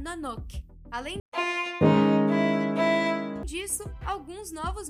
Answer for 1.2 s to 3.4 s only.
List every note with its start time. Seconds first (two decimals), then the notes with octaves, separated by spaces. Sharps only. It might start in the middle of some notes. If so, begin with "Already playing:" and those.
1.34 F4
1.81 D#3 G#3 C#4 D#4
2.29 E4
2.76 E4